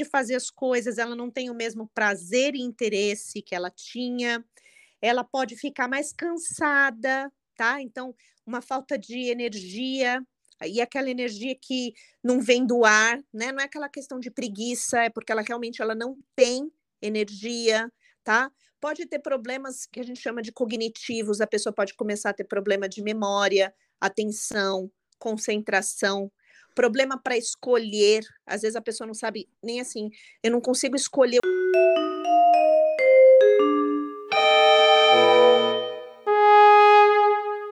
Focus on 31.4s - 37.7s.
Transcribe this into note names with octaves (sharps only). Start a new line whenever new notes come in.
F#4
E5
D#4
F5
D#5
C5
G#4
D4
A4 D#5 G5
A#2 B4
G#4